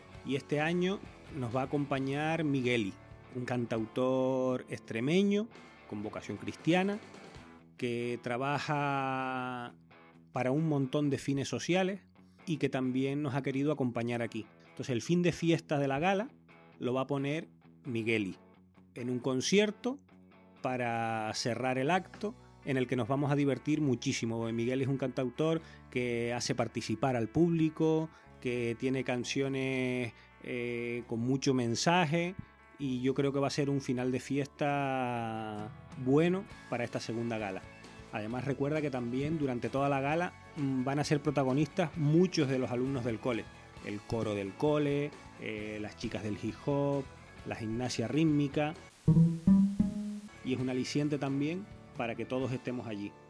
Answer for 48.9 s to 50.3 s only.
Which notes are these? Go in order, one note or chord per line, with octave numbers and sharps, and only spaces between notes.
D#3
E3
G3
G#3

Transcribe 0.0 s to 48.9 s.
Y este año nos va a acompañar Migueli, un cantautor extremeño con vocación cristiana, que trabaja para un montón de fines sociales y que también nos ha querido acompañar aquí. Entonces el fin de fiesta de la gala lo va a poner Migueli en un concierto para cerrar el acto en el que nos vamos a divertir muchísimo. Miguel es un cantautor que hace participar al público, que tiene canciones eh, con mucho mensaje y yo creo que va a ser un final de fiesta bueno para esta segunda gala. Además recuerda que también durante toda la gala mm, van a ser protagonistas muchos de los alumnos del cole. El coro del cole, eh, las chicas del hip hop, la gimnasia rítmica